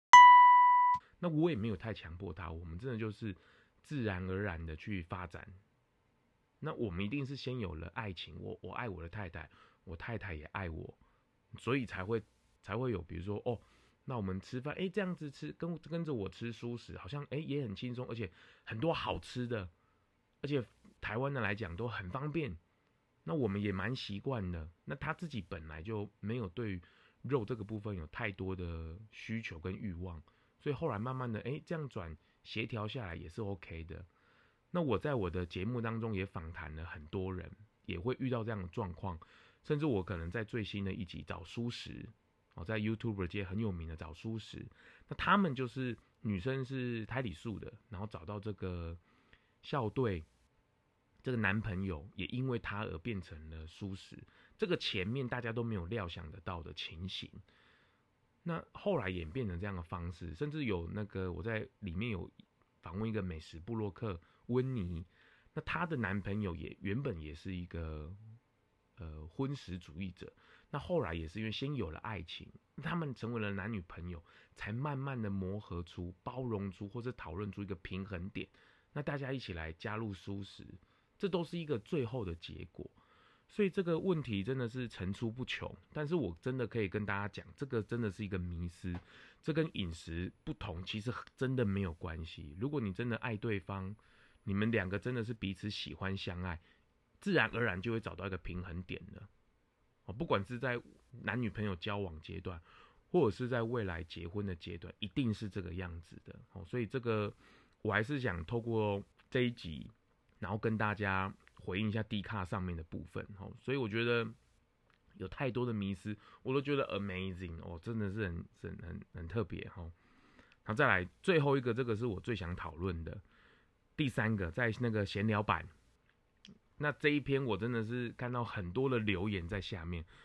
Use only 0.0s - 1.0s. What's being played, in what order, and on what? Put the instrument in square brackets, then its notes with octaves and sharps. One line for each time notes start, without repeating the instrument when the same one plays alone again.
[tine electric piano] B5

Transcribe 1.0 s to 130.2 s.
那我也没有太强迫她，我们真的就是自然而然的去发展。那我们一定是先有了爱情，我我爱我的太太，我太太也爱我，所以才会才会有，比如说哦，那我们吃饭，哎，这样子吃，跟跟着我吃蔬食，好像哎也很轻松，而且很多好吃的，而且台湾的来讲都很方便，那我们也蛮习惯的。那他自己本来就没有对肉这个部分有太多的需求跟欲望，所以后来慢慢的，哎，这样转协调下来也是 OK 的。那我在我的节目当中也访谈了很多人，也会遇到这样的状况，甚至我可能在最新的一集找蔬食 哦，在 YouTuber 界很有名的找蔬食，那他们就是女生是胎里素的，然后找到这个校队这个男朋友，也因为他而变成了蔬食，这个前面大家都没有料想得到的情形。那后来演变成这样的方式，甚至有那个我在里面有访问一个美食部落客温妮，那她的男朋友也原本也是一个。呃，荤食主义者，那后来也是因为先有了爱情，他们成为了男女朋友，才慢慢的磨合出、包容出或者讨论出一个平衡点。那大家一起来加入蔬食，这都是一个最后的结果。所以这个问题真的是层出不穷。但是我真的可以跟大家讲，这个真的是一个迷思，这跟饮食不同其实真的没有关系。如果你真的爱对方，你们两个真的是彼此喜欢相爱。自然而然就会找到一个平衡点了，哦，不管是在男女朋友交往阶段，或者是在未来结婚的阶段，一定是这个样子的哦。所以这个我还是想透过这一集，然后跟大家回应一下 D 卡上面的部分哦。所以我觉得 有太多的迷失，我都觉得 amazing 哦，真的是很很很很特别哈。然后再来最后一个，这个是我最想讨论的第三个，在那个闲聊版。那这一篇我真的是看到很多的留言在下面，